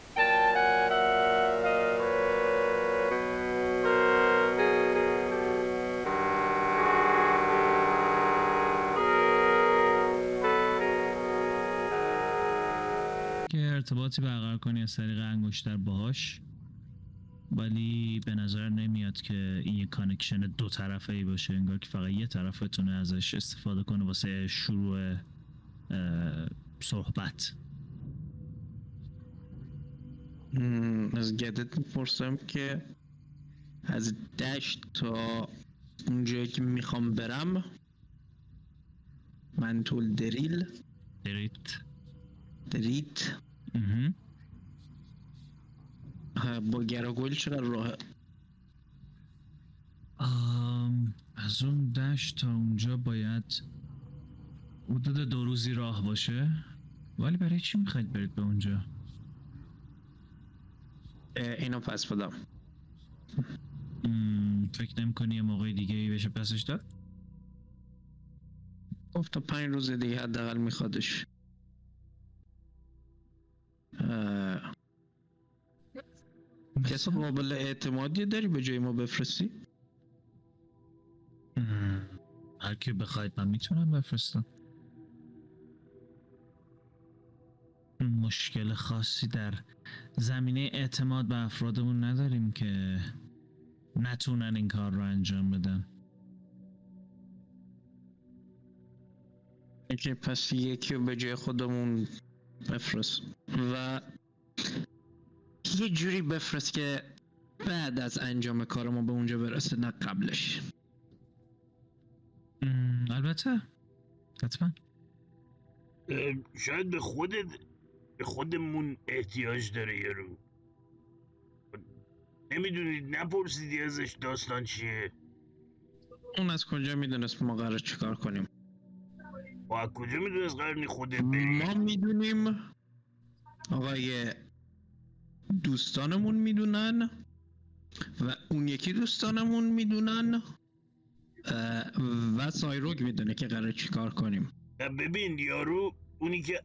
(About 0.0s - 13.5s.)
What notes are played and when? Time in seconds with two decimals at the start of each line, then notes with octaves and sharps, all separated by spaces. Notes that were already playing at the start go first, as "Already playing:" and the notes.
0.17 A#2 F#3 G5 A5
0.54 F#5 G#5
0.90 E5 F#5
1.64 D#5 F5
2.00 B4 C#5
3.10 B2 F#3
3.83 A#4 C5
4.56 G#4 A#4
4.93 G#4 A#4
5.30 G4 A4
6.03 G2 D#3 F#3
6.77 F#4 G#4
7.49 G4 A4
7.86 G#4 A#4
8.96 B2 F#3 G#4 A#4
10.42 A4 B4
10.79 G#4 A#4
11.16 G#4 A#4
11.89 G#2 D#3 F#3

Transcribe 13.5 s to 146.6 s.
که ارتباطی برقرار کنی از طریق انگشتر باهاش ولی به نظر نمیاد که این یه connection دو طرفه ای باشه انگار که فقط یه طرف بتونه ازش استفاده کنه واسه شروع صحبت. از گدت می‌پرسم که از دشت تا اونجایی که می‌خوام برم منتول دریل. دریت. دریت با گراگل چقدر راه از اون دشت تا اونجا باید حدود دو روزی راه باشه. ولی برای چی می‌خواید برید به اونجا؟ اینو پس بدم. فکر نمی کنی یه موقع دیگه ای بشه پسش داد؟ گفت تا پنج روز دیگه حداقل میخوادش. کسی قابل اعتمادی داری به جای ما بفرستی؟ هر کی بخواید من می‌تونم بفرستم. مشکل خاصی در زمینه اعتماد به افرادمون نداریم که نتونن این کار رو انجام بدن. که پس یکی رو به جای خودمون بفرست. و یه جوری بفرست که بعد از انجام کار ما به اونجا برسه نه قبلش. البته. حتما. شاید به خودت به خودمون احتیاج داره یارو نمی‌دونید نپرسیدی ازش داستان چیه. اون از کجا می‌دونست ما قرار چیکار کنیم؟ از کجا می‌دونست قرار نی خودت بری؟ ما می‌دونیم. آقای دوستانمون می‌دونن و اون یکی دوستانمون می‌دونن و سایروگ می‌دونه که قرار چیکار کنیم. ببین یارو اونی که